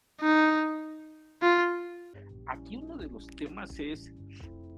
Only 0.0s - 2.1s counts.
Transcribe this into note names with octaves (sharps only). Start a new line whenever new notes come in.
D#4
F4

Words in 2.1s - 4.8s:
aquí uno de los temas es,